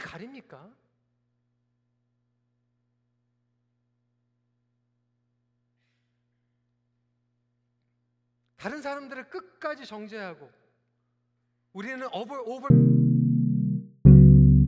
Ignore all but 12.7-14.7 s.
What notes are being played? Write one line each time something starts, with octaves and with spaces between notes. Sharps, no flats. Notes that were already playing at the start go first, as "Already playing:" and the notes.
Already playing: C3 D#3 G3 A#3
C#2 C#3 F#3 B3